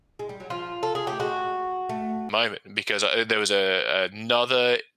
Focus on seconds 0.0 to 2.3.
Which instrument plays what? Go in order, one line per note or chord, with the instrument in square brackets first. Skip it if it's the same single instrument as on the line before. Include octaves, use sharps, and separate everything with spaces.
[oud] G#3
G3
F#3
[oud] F3 [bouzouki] F4
[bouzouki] A4
G#4
[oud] A3 [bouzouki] G4
[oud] G#3 [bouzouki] F#4
[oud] A3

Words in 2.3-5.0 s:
moment because uh, there was a, another